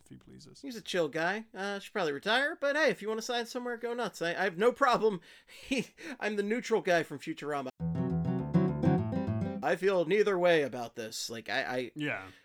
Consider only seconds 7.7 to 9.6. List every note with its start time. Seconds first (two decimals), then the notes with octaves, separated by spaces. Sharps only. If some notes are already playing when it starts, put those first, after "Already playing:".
7.80 E2
7.95 C3 F#3
8.10 E2
8.25 C3 F#3
8.39 D2
8.54 D3 F#3 C4 E4
8.68 D2
8.83 D3 F#3 C4 E4
8.98 A2
9.12 G3 C4
9.27 A2
9.41 G3 C4